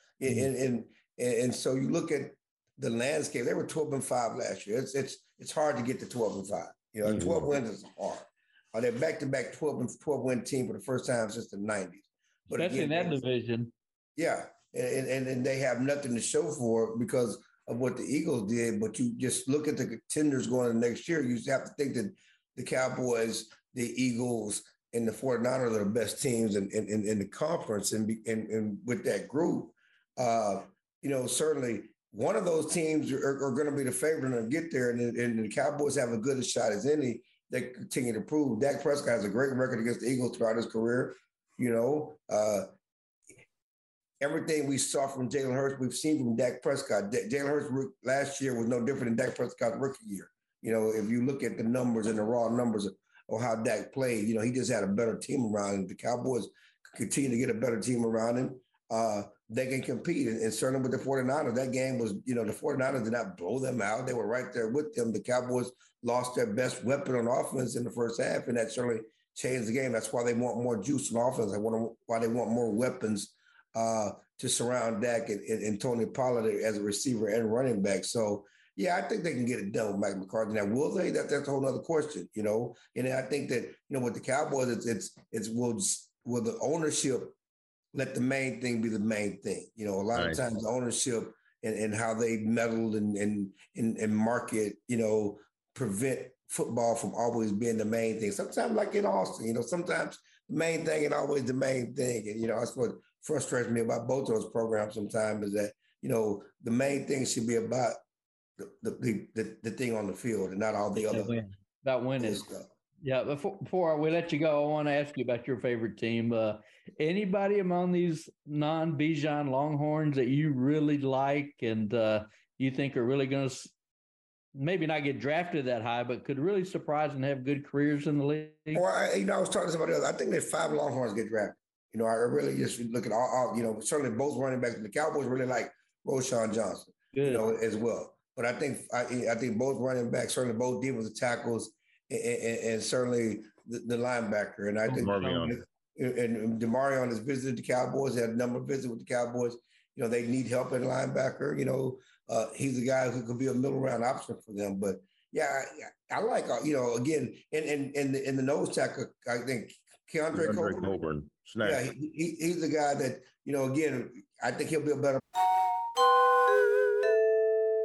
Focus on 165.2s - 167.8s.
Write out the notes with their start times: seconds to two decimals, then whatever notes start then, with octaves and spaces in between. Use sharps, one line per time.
165.35 F#5 A#5
165.97 B4 G5 C6
166.48 G#4
167.03 A4 E5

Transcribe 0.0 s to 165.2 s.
Mm-hmm. And, and, and and so you look at the landscape. They were twelve and five last year. It's it's it's hard to get to twelve and five. You know, mm-hmm. twelve wins is hard. Are they back to back twelve and twelve win team for the first time since the nineties? But Especially again, in that division. Yeah, and, and and they have nothing to show for because of what the Eagles did. But you just look at the contenders going into next year. You have to think that the Cowboys, the Eagles, and the 49ers are the best teams in, in, in the conference. And, and, and with that group, uh, you know, certainly one of those teams are, are going to be the favorite and get there. And, and the Cowboys have a good a shot as any. They continue to prove. Dak Prescott has a great record against the Eagles throughout his career. You know, uh, everything we saw from Jalen Hurts, we've seen from Dak Prescott. D- Jalen Hurts last year was no different than Dak Prescott's rookie year. You know, if you look at the numbers and the raw numbers of, of how Dak played, you know, he just had a better team around him. The Cowboys continue to get a better team around him. Uh, they can compete. And, and, certainly with the 49ers, that game was, you know, the 49ers did not blow them out. They were right there with them. The Cowboys lost their best weapon on offense in the first half, and that certainly changed the game. That's why they want more juice on offense. I want why they want more weapons uh, to surround Dak and, and, and, Tony Pollard as a receiver and running back. So, yeah, I think they can get it done with Mike McCarthy. Now, will they? That, that's a whole other question, you know. And I think that you know with the Cowboys, it's it's, it's will will the ownership let the main thing be the main thing. You know, a lot of times ownership and, and how they meddle and, and and and market, you know, prevent football from always being the main thing. Sometimes, like in Austin, you know, sometimes the main thing and always the main thing. And you know, that's what frustrates me about both of those programs. Sometimes is that you know the main thing should be about the the the, the thing on the field and not all the other win. about winning stuff. Yeah, before, before we let you go, I want to ask you about your favorite team. Uh, anybody among these non Bijan Longhorns that you really like and uh, you think are really going to maybe not get drafted that high, but could really surprise and have good careers in the league? Or I, you know, I was talking to somebody else. I think that five Longhorns get drafted. You know, I really just look at all, all you know, certainly both running backs. The Cowboys really like Roschon Johnson, good. you know, as well. But I think I, I think both running backs, certainly both defensive tackles and, and, certainly the, the, linebacker. And I think Marvion. and Demarion has visited the Cowboys, had a number of visits with the Cowboys. You know, they need help at linebacker. You know, uh, he's a guy who could be a middle round option for them. But yeah, I, I like, uh, you know, again, and and in the, in the nose tackle, I think Keondre, Keondre Coburn. Yeah, he, he's the guy that, you know, again, I think he'll be a better